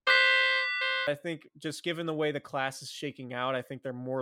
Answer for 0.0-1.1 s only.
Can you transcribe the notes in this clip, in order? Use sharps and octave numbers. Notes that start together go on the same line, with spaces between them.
C5 D6 F#6 B6
C5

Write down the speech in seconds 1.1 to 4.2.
I think just given the way the class is shaking out, I think they're more